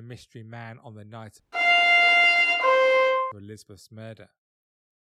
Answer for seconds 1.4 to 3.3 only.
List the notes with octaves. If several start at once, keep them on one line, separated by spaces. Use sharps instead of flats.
F5
C5